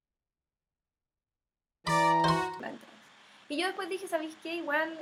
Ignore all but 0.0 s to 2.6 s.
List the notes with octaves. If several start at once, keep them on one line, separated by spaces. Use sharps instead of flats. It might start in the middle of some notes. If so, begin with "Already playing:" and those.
E3 D5 A#5 B5
F#4 C5 C6